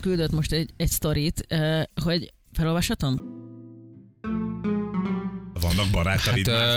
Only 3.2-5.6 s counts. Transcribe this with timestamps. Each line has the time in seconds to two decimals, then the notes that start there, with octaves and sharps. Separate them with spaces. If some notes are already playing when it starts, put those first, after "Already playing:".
Already playing: A#2 G3 B3 C4 E4
4.24 C2 A#2 F3 A3
4.64 G#3
4.94 F#3
5.05 G3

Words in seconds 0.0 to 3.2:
küldött most egy, egy sztorit, hogy felolvashatom?